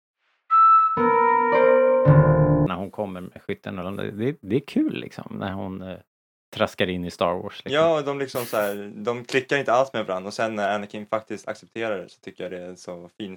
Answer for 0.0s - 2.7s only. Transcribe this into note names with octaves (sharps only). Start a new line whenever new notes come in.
E6
B3 A#4
C5 D5
D#1 D3